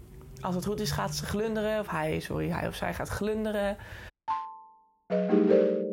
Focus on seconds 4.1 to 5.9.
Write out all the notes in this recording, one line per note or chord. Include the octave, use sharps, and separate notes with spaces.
A5 C6
F#3 G#4 B4 D#5
G3 A3 D#4 E4 G4 G#4
G4 A4 A#4 C5 D5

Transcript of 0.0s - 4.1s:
Als het goed is, gaat ze glunderen. Of hij, sorry, hij of zij gaat glunderen.